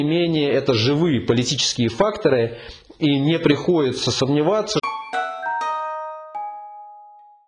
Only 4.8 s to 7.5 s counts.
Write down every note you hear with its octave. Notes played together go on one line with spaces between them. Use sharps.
A5 C#6 C#7 D7
E5 F#5
A#5 G6
D#5
G#5